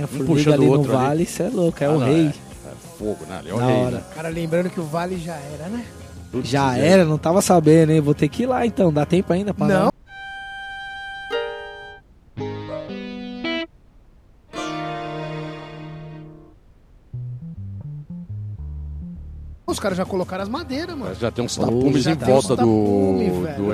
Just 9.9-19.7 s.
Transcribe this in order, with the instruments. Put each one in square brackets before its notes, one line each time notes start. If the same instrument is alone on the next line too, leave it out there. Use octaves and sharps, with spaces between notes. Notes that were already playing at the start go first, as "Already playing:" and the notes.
[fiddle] G5
[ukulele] G#4 A#4 D5
[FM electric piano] G#2 C4 G#4 [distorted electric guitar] D#3 A#4
[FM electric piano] C5 D5 D#5
[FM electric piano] G3 [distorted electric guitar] B3
[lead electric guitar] E4
[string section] D#3 D#4 [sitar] A3 F4 D5
[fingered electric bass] B2
E3
G2
D3
F3
G#2
D2
F3
D1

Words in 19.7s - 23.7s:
os caras já colocaram as madeiras, mano. Já tem uns tapumes em volta do, tapume, do velho.